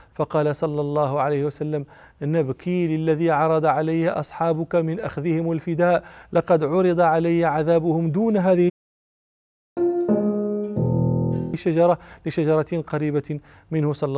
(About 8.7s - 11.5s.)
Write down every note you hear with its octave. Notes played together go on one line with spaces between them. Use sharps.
F4
G#3
E1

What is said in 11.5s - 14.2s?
الشجرة لشجرة قريبة منه صلى